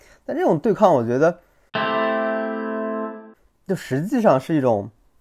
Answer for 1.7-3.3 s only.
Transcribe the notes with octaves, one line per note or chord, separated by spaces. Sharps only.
A3 C4 E4 G4